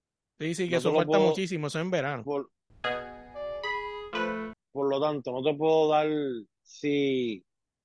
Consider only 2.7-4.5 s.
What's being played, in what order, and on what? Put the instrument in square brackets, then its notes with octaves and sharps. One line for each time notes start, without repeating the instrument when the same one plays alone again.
[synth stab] B2 G#4
[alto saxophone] D5
[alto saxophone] G#4 [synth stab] B5
[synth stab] F3 B4 [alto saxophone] A3